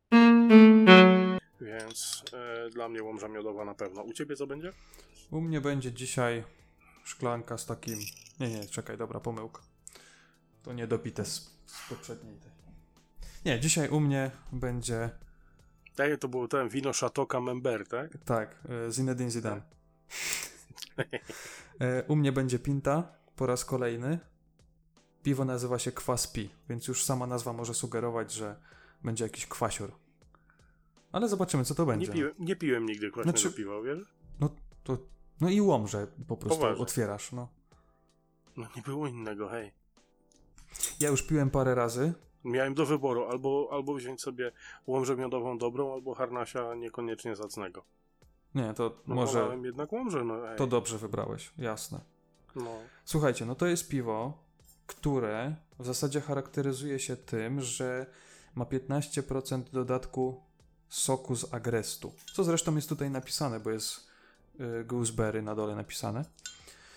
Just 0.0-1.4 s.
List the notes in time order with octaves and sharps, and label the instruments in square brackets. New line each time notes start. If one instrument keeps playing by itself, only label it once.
[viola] A#3
A3
F#3